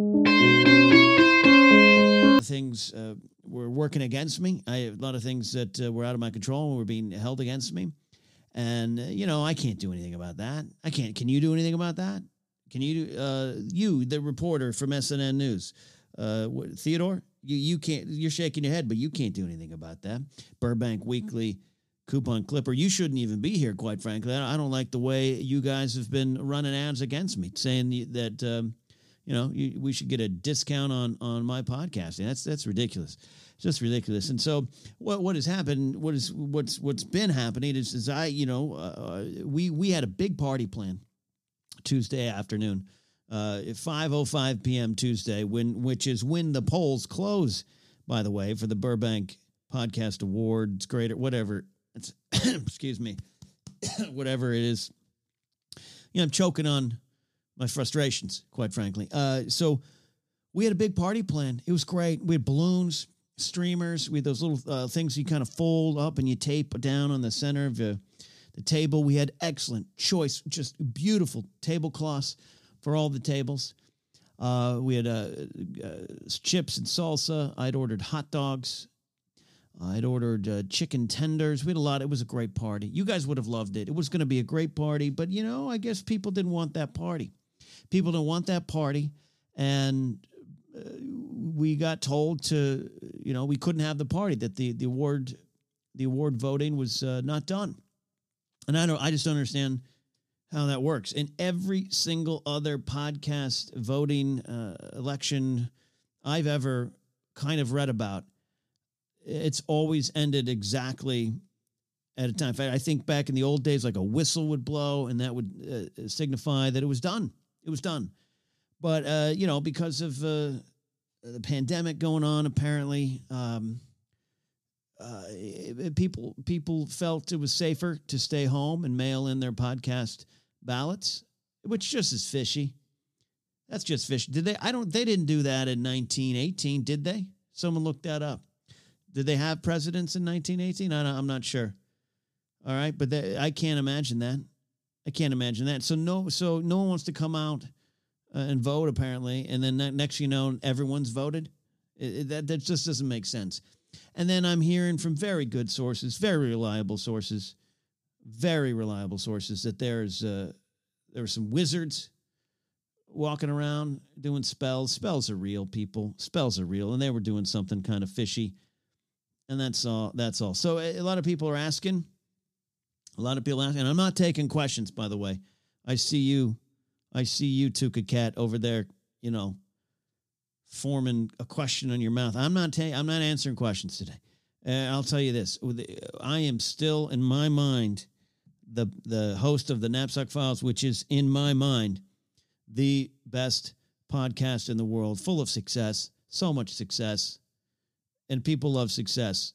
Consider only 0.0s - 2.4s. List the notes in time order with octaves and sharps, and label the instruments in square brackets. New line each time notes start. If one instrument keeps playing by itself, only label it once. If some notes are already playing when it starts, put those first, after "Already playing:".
Already playing: [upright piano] G#3
D4
[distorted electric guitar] C5
[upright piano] B2
[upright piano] C#4 [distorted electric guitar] C5
[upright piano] E4 [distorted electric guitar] C#5
[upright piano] E4 [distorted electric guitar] C5
[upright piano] C#4 [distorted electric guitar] C5
[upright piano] G#3
G#3
C#4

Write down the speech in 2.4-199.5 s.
of things uh, were working against me. I a lot of things that uh, were out of my control were being held against me. And uh, you know, I can't do anything about that. I can't. Can you do anything about that? Can you, uh, you, the reporter from SNN News, Theodore? You you can't. You're shaking your head, but you can't do anything about that. Burbank Weekly coupon clipper. You shouldn't even be here, quite frankly. I don't like the way you guys have been running ads against me, saying that um, you know you, we should get a discount on on my podcasting. That's that's ridiculous. just ridiculous. And so what what has happened? What is what's what's been happening is, is I you know uh, we we had a big party plan Tuesday afternoon uh, 5:05 p.m. Tuesday, when which is when the polls close. By the way, for the Burbank Podcast Awards, greater whatever. Excuse me, whatever it is. You know, I'm choking on my frustrations, quite frankly. Uh, so we had a big party plan. It was great. We had balloons, streamers. We had those little uh, things you kind of fold up and you tape down on the center of the, the table. We had excellent choice, just beautiful tablecloths for all the tables. Uh, we had uh, uh, chips and salsa. I'd ordered hot dogs. I'd ordered uh, chicken tenders. We had a lot. It was a great party. You guys would have loved it. It was going to be a great party, but you know, I guess people didn't want that party. People didn't want that party, and uh, we got told to, you know, we couldn't have the party. That the the award, the award voting was uh, not done, and I don't. I just don't understand how that works. In every single other podcast voting uh, election I've ever kind of read about, it's always ended exactly at a time. In fact, I think back in the old days, like a whistle would blow and that would uh, signify that it was done. It was done. But, uh, you know, because of uh, the pandemic going on, apparently, um, uh, people people felt it was safer to stay home and mail in their podcast ballots, which just is fishy. That's just fishy. Did they? I don't. They didn't do that in 1918, did they? Someone look that up. Did they have presidents in 1918? I am not sure. All right, but they, I can't imagine that. I can't imagine that. So no, so no one wants to come out uh, and vote apparently, and then next you know everyone's voted. It, it, that that just doesn't make sense. And then I'm hearing from very good sources, very reliable sources, very reliable sources that there's uh, there were some wizards walking around doing spells. Spells are real, people. Spells are real, and they were doing something kind of fishy. And that's all. That's all. So a lot of people are asking, A lot of people asking, and I'm not taking questions, by the way. I see you, I see you, Tuka Cat, over there, you know, forming a question on your mouth. I'm not ta- I'm not answering questions today. Uh, I'll tell you this: I am still in my mind the the host of the Napzok Files, which is in my mind the best podcast in the world, full of success, so much success, and people love success.